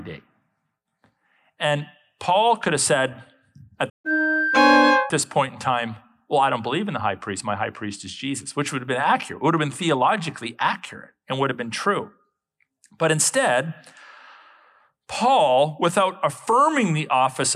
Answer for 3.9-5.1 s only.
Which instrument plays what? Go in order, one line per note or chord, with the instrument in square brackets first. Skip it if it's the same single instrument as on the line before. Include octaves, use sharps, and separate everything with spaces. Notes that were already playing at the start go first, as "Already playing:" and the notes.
[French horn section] D#4 [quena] G6
[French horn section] B3 D4 [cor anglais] C5 [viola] C#5 G#5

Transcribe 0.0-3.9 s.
date. And Paul could have said at